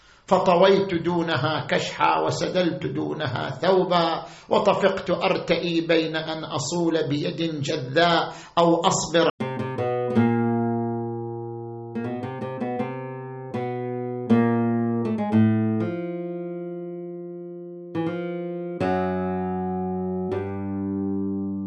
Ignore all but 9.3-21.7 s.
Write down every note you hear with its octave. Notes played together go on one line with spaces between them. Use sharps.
C3 C4
C3 C4
B2 B3
B3
A#2 A#3
A#3
B2 B3
C3 C4
C3 C4
B2 B3
C3 C4
B2 B3
A#2 A#3
A3
G#3
A2 A3
F3
E3
F3
F#2 F#3
G2 G3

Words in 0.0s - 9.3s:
فطويت دونها كشحا وسدلت دونها ثوبا وطفقت أرتئي بين أن أصول بيد جذاء أو أصبر